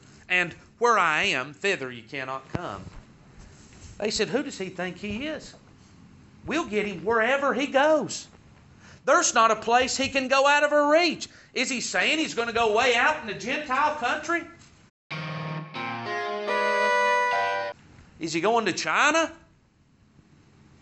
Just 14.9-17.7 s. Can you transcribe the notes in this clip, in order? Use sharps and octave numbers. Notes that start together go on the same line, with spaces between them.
D#3 F3
A#2 C4
G#3 F4
B4 D5
D5 F5 G5